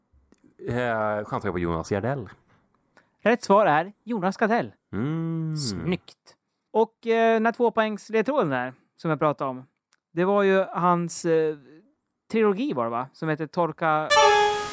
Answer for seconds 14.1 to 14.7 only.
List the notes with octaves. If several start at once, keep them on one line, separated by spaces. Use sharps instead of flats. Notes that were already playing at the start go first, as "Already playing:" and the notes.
D5
A4
G#4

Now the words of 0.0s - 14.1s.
eh, chansar jag på Jonas Gardell. Rätt svar är Jonas Gardell. Mm. Snyggt! Och eh, den här tvåpoängsledtråden där, som jag pratade om. Det var ju hans eh, trilogi var det va? Som heter Torka